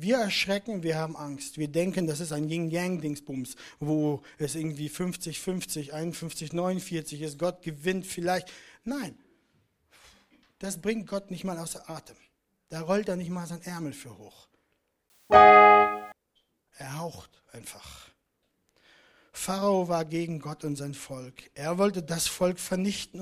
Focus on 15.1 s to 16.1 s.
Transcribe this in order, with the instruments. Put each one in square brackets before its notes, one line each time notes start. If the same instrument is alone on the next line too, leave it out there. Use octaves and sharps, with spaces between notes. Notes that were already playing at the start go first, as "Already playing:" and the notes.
[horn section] G#2 G#4 [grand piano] D#5 F#5 G#5